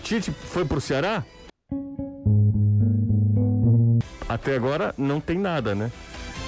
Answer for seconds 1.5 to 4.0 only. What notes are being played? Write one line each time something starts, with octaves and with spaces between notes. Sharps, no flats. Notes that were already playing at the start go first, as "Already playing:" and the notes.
C#4
C#4
G#2
G#2
A#3
G#2
B3
A#2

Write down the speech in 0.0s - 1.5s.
Tite foi pro Ceará?